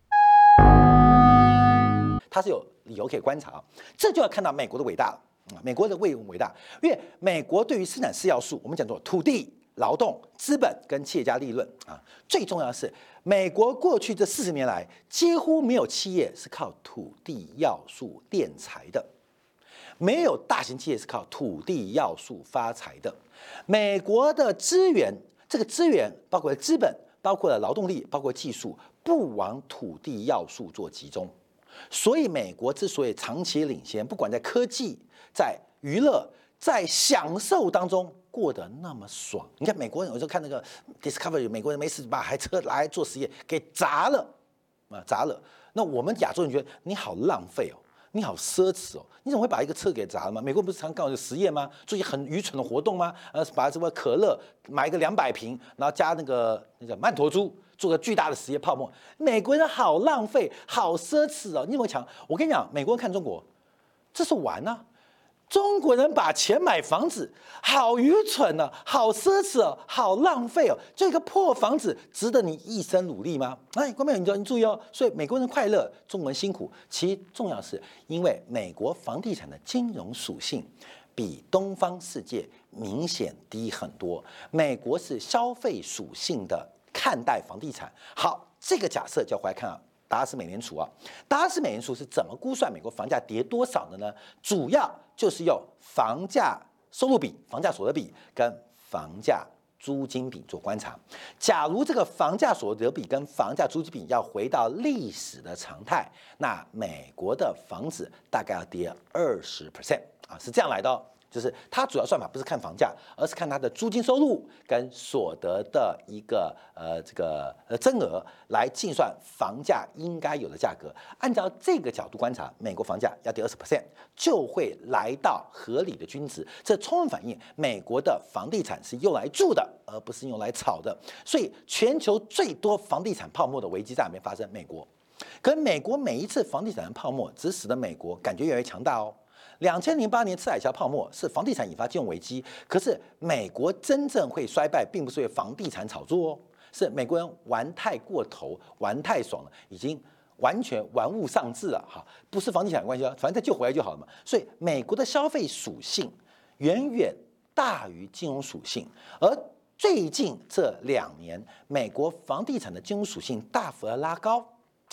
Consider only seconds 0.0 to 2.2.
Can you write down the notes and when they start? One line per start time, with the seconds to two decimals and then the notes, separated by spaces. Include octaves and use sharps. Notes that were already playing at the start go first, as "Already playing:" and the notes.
0.12 G#5
0.58 G#1 B3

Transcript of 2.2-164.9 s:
它是有理由可以观察啊。这就要看到美国的伟大了啊！美国的为什么伟大？因为美国对于生产四要素，我们讲做土地、劳动、资本跟企业家利润啊。最重要的是，美国过去这四十年来几乎没有企业是靠土地要素敛财的。没有大型企业是靠土地要素发财的。美国的资源，这个资源包括资本，包括了劳动力，包括技术，不往土地要素做集中。所以，美国之所以长期领先，不管在科技、在娱乐、在享受当中过得那么爽。你看，美国人有时候看那个 Discovery，美国人没事把台车来做实验给砸了 啊，砸了。那我们亚洲人觉得你好浪费哦。你好奢侈哦！你怎么会把一个车给砸了吗？美国不是常搞实验吗？做一些很愚蠢的活动吗？呃，把什么可乐买一个两百瓶，然后加那个那个曼陀珠，做个巨大的实验泡沫。美国人好浪费，好奢侈哦！你怎么讲？我跟你讲，美国人看中国，这是玩呢。中国人把钱买房子，好愚蠢呢，好奢侈哦，好浪费哦！这个破房子值得你一生努力吗？哎，观众朋友，你注意哦。所以美国人快乐，中国人辛苦。其重要是因为美国房地产的金融属性比东方世界明显低很多。美国是消费属性的看待房地产。好，这个假设就回来看啊。达拉斯美联储啊，达拉斯美联储是怎么估算美国房价跌多少的呢？主要就是用房价收入比、房价所得比跟房价租金比做观察。假如这个房价所得比跟房价租金比要回到历史的常态，那美国的房子大概要跌二十 percent 啊，是这样来的。哦就是它主要算法不是看房价，而是看它的租金收入跟所得的一个呃这个呃增额来计算房价应该有的价格。按照这个角度观察，美国房价要跌二十 percent 就会来到合理的均值。这充分反映美国的房地产是用来住的，而不是用来炒的。所以全球最多房地产泡沫的危机在哪边发生？美国。可美国每一次房地产的泡沫，只使得美国感觉越来越强大哦。两千零八年次海啸泡沫是房地产引发金融危机，可是美国真正会衰败，并不是为房地产炒作哦，是美国人玩太过头，玩太爽了，已经完全玩物丧志了哈，不是房地产关系啊，反正再救回来就好了嘛。所以美国的消费属性远远大于金融属性，而最近这两年，美国房地产的金融属性大幅的拉高。